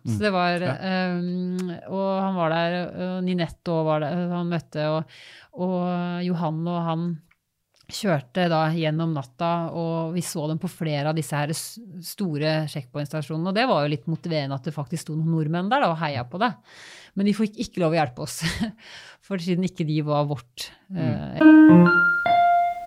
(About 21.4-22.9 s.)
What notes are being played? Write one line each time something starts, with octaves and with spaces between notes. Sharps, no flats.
D#4
F3
F6
F5